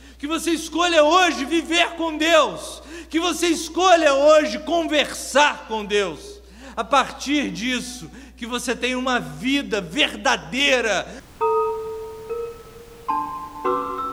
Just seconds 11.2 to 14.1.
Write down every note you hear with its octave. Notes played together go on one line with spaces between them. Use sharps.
A4 A#5 D#6
A#4
D4 A5 C6
C#4 F#4 B4 C6 D6 E6
E6